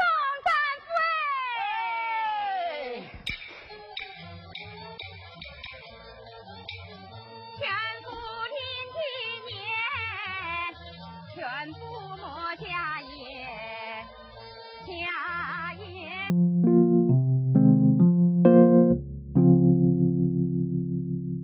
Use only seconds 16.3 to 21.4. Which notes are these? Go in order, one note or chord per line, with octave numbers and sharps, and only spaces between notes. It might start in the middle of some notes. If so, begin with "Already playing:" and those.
Already playing: F3
A#3 F4
C3
D#3 G#3 C4
F3
A#3 F4 C5
C#2
C#3 F3 C4 F4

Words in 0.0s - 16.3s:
张三夫。全部听其言，全部莫假言，假言